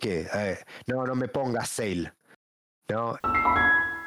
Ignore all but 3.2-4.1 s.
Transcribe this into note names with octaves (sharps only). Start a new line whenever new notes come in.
E6
C7
B5
G#6